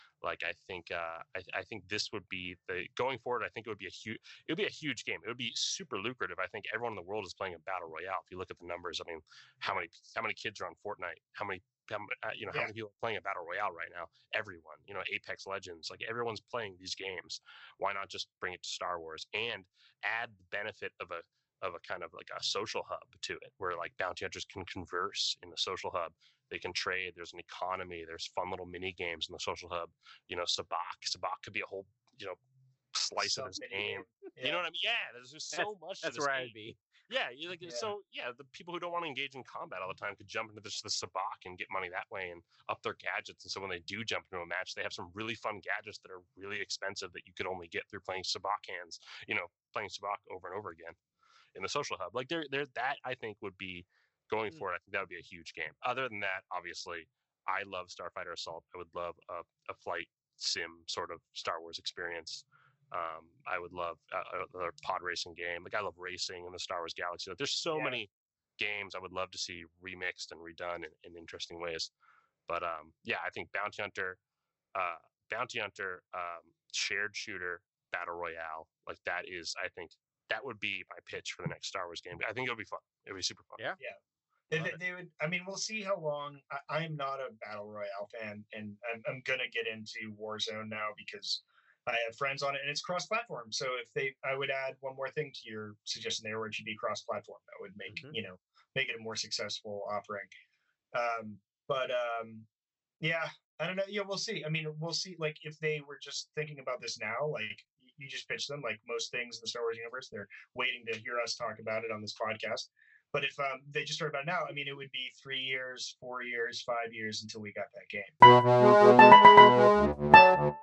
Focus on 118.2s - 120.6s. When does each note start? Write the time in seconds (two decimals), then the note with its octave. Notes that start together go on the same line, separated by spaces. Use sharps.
118.22 B2 B5
118.43 B2
118.61 G#3
118.80 B2
118.99 G#3 A5
119.12 B5
119.19 G#3
119.25 B5
119.37 B2 B5
119.56 G#3
119.76 D2
119.95 D2
120.14 F#3 A5
120.33 D2